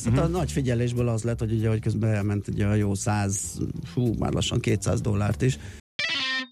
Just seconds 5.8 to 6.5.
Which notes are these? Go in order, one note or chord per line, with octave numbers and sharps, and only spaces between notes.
D5
E5
E4
C#4
C4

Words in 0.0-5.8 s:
Uh-huh. Hát a nagy figyelésből az lett, hogy ugye, hogy közben elment ugye a jó 100, hú, már lassan 200 dollárt is.